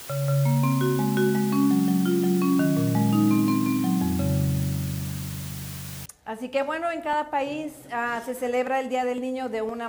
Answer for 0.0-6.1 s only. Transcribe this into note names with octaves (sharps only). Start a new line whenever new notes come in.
C#3
C#3
A#3
C4
F#4
G#3
F#4
G#3
C#4
F#3
F#3
F4
F#3
C#4
D#3
A#2
G#3
D#4
C4
C4
C4
F#3
F2
C#3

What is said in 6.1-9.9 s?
Así que bueno, en cada país ah, se celebra el Día del Niño de una